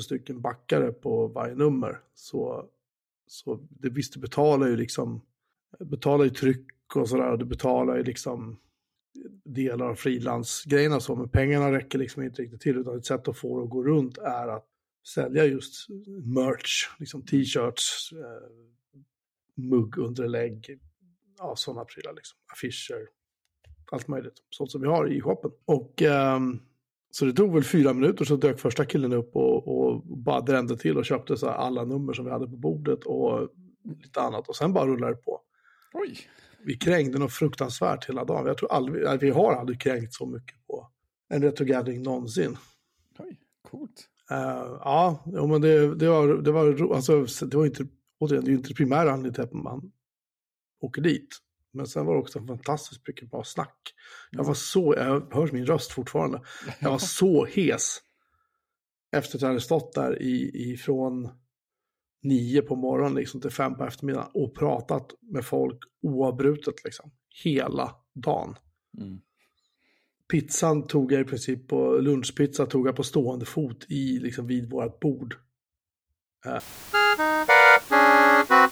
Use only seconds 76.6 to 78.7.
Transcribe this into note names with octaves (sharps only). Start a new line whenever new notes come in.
G#4 F6
D#4
A#4 B4 D5 F5 F#5
C#4 D4 G#4
C4 F#4 B4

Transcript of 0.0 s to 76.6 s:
stycken backare på varje nummer så, så det, visst, det betalar ju liksom, betalar ju tryck och sådär, det betalar ju liksom delar av frilansgrejerna och så, men pengarna räcker liksom inte riktigt till, utan ett sätt att få det att gå runt är att sälja just merch, liksom t-shirts, eh, muggunderlägg, ja, sådana prylar liksom, affischer, allt möjligt, sånt som vi har i shoppen. Och eh, så det tog väl fyra minuter så dök första killen upp och, och bara drände till och köpte så här alla nummer som vi hade på bordet och lite annat. Och sen bara rullade det på. Oj, vi krängde något fruktansvärt hela dagen. Jag tror aldrig, vi har aldrig kränkt så mycket på en retrogathering någonsin. oj, coolt. Eh, ja, men det, det var, det var, alltså, det var inte, återigen, det är ju inte primära anledningen till att man åker dit. Men sen var det också fantastiskt mycket bra snack. Jag var så, jag hör min röst fortfarande. Jag var så hes. Efter att jag hade stått där i, ifrån nio på morgonen liksom, till fem på eftermiddagen och pratat med folk oavbrutet liksom. Hela dagen. Mm. Pizzan tog jag i princip på, lunchpizza tog jag på stående fot i, liksom vid vårt bord. Uh,